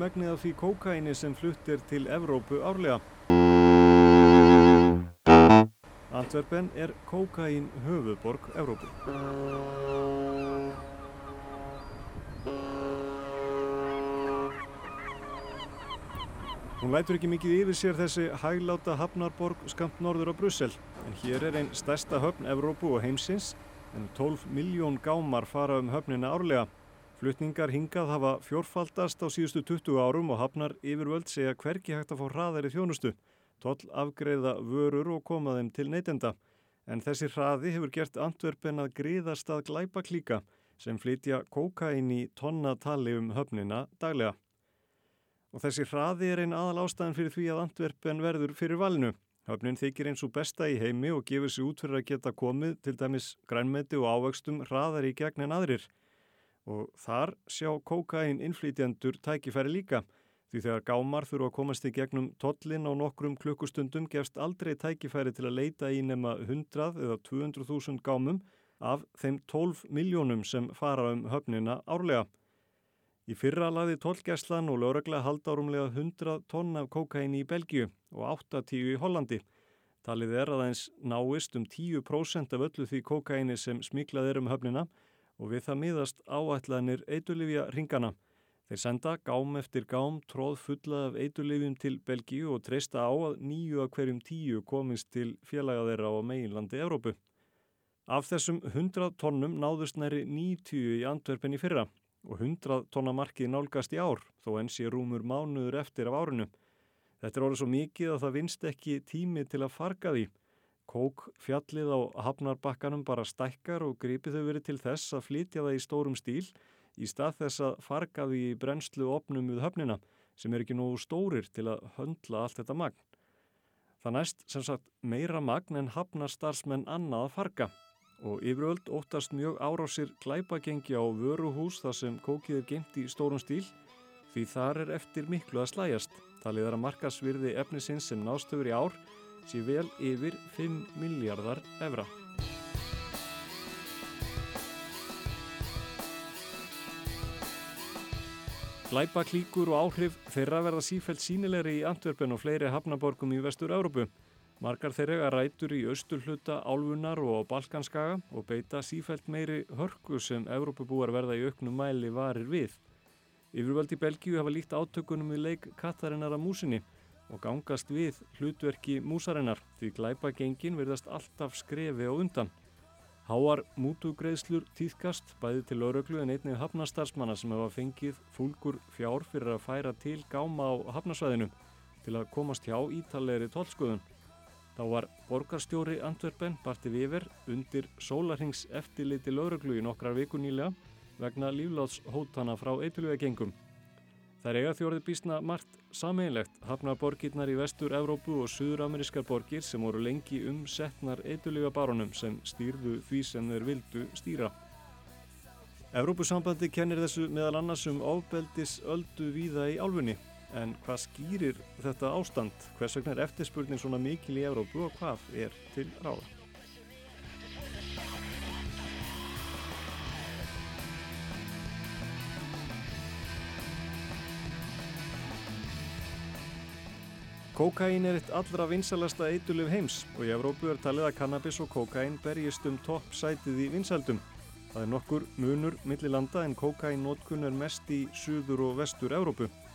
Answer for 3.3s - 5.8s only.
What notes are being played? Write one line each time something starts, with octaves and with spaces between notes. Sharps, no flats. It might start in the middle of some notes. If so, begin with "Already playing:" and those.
Already playing: F2
E2
A2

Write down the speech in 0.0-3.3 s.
megnið af því kókaini sem fluttir til Evrópu árlega.